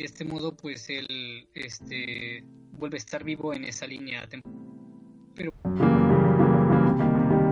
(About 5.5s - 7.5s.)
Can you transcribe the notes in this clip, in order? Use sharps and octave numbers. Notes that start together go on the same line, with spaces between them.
F#2
C#3 E3 G3 A#3
F#2
C#3 E3 G3 A#3
F#2
C#3 E3 G3 A#3
F#2
C#3 E3 G3 A#3
C3
D#3 G3 A#3
C3
D#3 G3 A#3